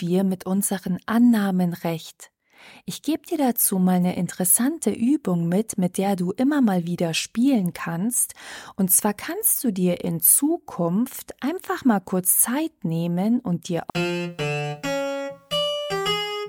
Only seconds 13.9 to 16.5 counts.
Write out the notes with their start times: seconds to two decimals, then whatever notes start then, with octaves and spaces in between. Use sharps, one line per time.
13.95 F3
14.39 D3
14.84 C#4
15.51 D5
15.90 G4
16.06 G#4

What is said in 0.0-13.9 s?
wir mit unseren Annahmen recht. Ich gebe dir dazu mal eine interessante Übung mit, mit der du immer mal wieder spielen kannst. Und zwar kannst du dir in Zukunft einfach mal kurz Zeit nehmen und dir